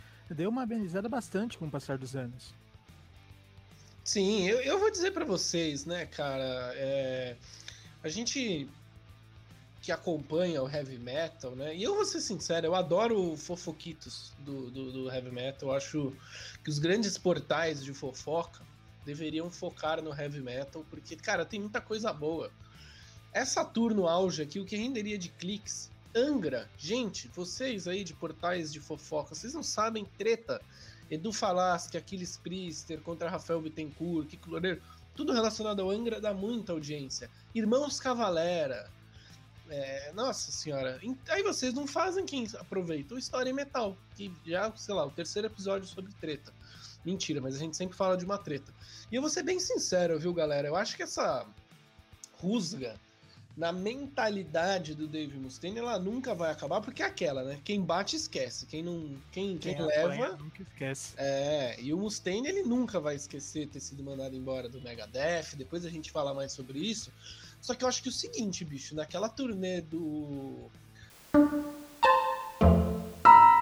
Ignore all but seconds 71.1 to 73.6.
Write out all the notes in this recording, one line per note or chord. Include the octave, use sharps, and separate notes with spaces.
D4
C5 A5 A#5
E2 F3 A3
A#5 B5 E6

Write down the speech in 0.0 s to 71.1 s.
Deu uma amenizada bastante com o passar dos anos. Sim, eu, eu vou dizer para vocês, né, cara. É, a gente que acompanha o heavy metal, né? E eu vou ser sincero, eu adoro fofoquitos do, do, do, heavy metal. Eu acho que os grandes portais de fofoca deveriam focar no heavy metal, porque, cara, tem muita coisa boa. Essa tour no auge aqui, o que renderia de cliques, Angra, gente, vocês aí de portais de fofoca, vocês não sabem treta. Edu Falaschi, Aquiles Priester contra Rafael Bittencourt, Kiko Loureiro, tudo relacionado ao Angra dá muita audiência. Irmãos Cavalera, é, nossa senhora. Aí vocês não fazem quem aproveita o História Metal, que já, sei lá, o terceiro episódio sobre treta. Mentira, mas a gente sempre fala de uma treta. E eu vou ser bem sincero, viu, galera? Eu acho que essa rusga na mentalidade do Dave Mustaine, ela nunca vai acabar, porque é aquela, né? Quem bate esquece, quem não, quem, quem, quem leva nunca esquece. É, e o Mustaine ele nunca vai esquecer ter sido mandado embora do Megadeth. Depois a gente fala mais sobre isso. Só que eu acho que o seguinte, bicho, naquela turnê do